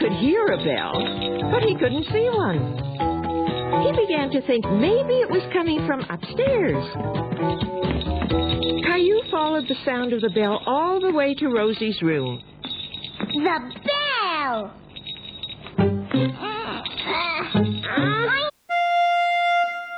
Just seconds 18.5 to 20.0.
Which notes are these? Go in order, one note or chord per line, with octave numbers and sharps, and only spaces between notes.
F5